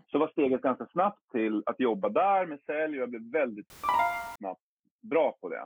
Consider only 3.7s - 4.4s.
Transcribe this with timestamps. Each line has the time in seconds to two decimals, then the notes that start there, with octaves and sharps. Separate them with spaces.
3.84 D6
3.89 B5
3.94 A#5
3.99 F5